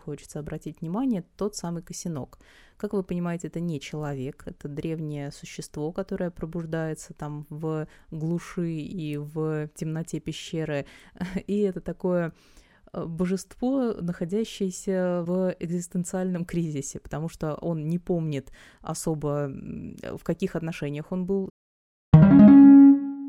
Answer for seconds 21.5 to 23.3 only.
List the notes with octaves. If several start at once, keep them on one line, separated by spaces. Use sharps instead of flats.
D#3
G3
C#4
G#3
C#4